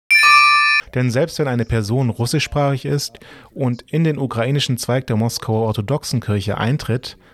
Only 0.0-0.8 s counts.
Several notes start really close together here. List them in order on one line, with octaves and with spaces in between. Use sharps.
D7 A6 D#7 D6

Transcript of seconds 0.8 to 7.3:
Denn selbst wenn eine Person russischsprachig ist und in den ukrainischen Zweig der Moskauer orthodoxen Kirche eintritt,